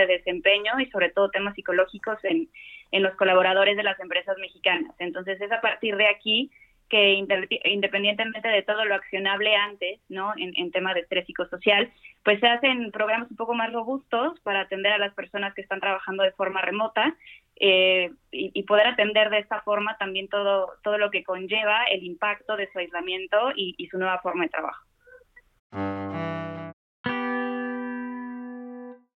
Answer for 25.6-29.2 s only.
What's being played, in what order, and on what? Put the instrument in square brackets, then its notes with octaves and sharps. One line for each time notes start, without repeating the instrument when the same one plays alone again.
[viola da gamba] G2
E3
[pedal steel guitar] B3 G4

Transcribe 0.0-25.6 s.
de desempeño y sobre todo temas psicológicos en, los colaboradores de las empresas mexicanas. Entonces es a partir de aquí que independientemente de todo lo accionable antes, ¿no? En, en tema de estrés psicosocial, pues se hacen programas un poco más robustos para atender a las personas que están trabajando de forma remota eh, y, poder atender de esta forma también todo, todo lo que conlleva el impacto de su aislamiento y su nueva forma de trabajo.